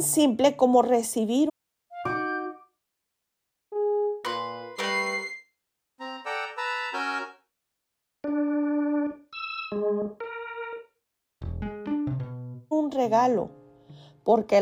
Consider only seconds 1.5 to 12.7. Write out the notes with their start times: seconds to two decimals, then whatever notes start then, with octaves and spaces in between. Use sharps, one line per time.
1.91 F5
2.05 D#4 F#4 D6 G6
3.72 G#4
4.25 A#2 B4 C6
4.79 G3 A3 A#4 B4 C7
6.00 C4 A#5
6.26 A4 D5 F#5 G5 A#5 E6
6.57 B4 A5 A#5 E6
6.93 C#4 F#4 A#4 G#5 E6 G6
8.24 D4
9.33 E6
9.72 G#3
10.20 A#4
11.42 E1
11.62 G#3
11.87 D4
12.07 C3
12.20 B2